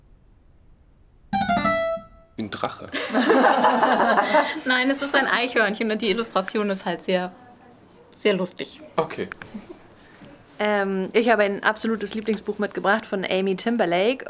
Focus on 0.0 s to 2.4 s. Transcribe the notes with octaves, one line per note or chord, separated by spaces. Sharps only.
G5
F#5
F5
D4
E5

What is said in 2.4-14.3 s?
wie ein Drache. Nein, es ist ein Eichhörnchen und die Illustration ist halt sehr, sehr lustig. Okay. Ähm, ich habe ein absolutes Lieblingsbuch mitgebracht von Amy Timberlake